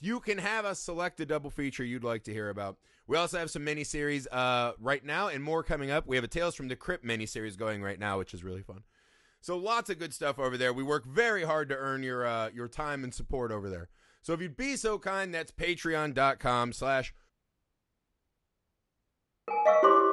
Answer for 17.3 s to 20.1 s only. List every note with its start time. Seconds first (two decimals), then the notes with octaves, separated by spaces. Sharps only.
19.48 A#4 G#5
19.65 D#5 F5 C#6 E6
19.83 E4 G4 C5 C#5 C6 D6